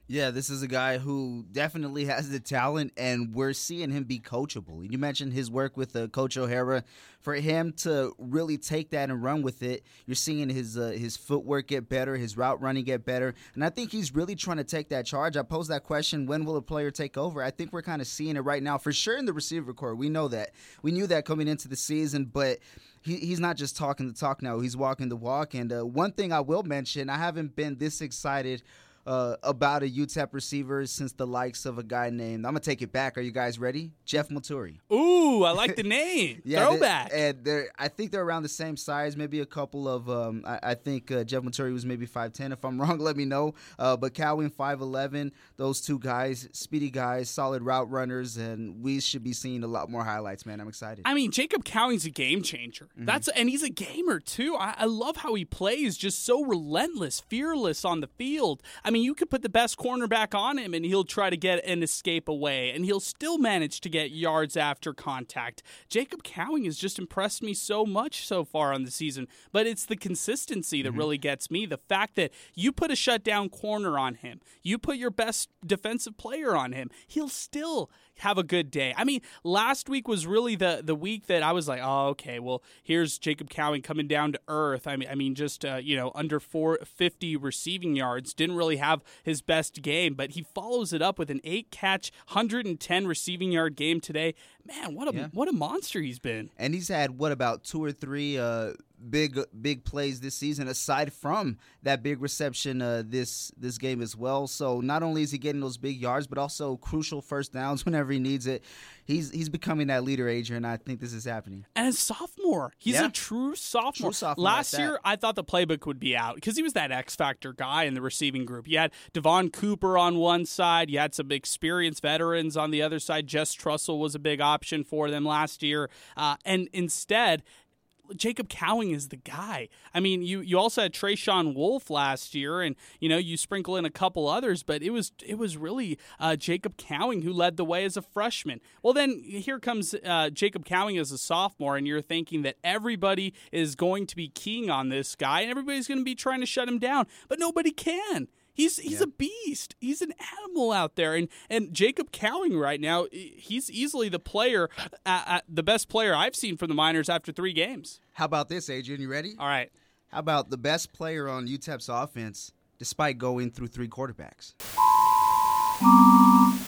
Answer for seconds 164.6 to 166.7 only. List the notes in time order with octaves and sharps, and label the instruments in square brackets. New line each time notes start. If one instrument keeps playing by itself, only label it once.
[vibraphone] A5 B5 C6
G3 B3 C4 A#5 B5 D6